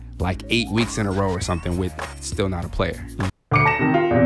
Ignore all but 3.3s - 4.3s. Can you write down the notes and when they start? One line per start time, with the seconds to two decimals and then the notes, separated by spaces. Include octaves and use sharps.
3.51 D2 D6 C#7
3.65 A5 A#6 E7
3.79 C3 D#3
3.94 F4
4.11 E2 C3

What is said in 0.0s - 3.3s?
like eight weeks in a row or something with still not a player,